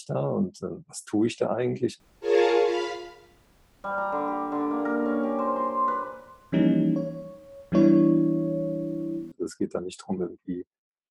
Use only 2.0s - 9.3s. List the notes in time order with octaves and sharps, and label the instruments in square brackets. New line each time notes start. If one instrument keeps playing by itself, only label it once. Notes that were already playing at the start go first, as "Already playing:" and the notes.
[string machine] F4 G#4 A#4 C#5 A5
F5 B5
[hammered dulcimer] G3
A#5
D3
G4
D3
A#3
A#4
C#4
G4
C5
C6
B4
[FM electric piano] E3 F3 G3 A#3 C#4 D#4
C#5
E3 G3 B3 D4 E4 C#5